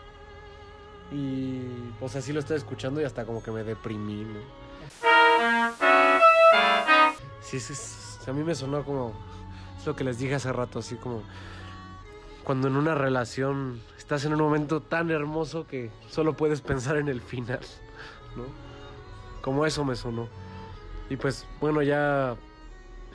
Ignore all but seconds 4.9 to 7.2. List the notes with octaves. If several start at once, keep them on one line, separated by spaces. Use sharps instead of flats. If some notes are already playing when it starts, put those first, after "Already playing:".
D#4 E4 A#4
A#3
B3 C#4 D4 F#4 E5
E5
G3 A3 E4 G#4 F5
B3 C#4 D#4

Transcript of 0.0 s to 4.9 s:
Y pues así lo estaba escuchando y hasta como que me deprimí, ¿no?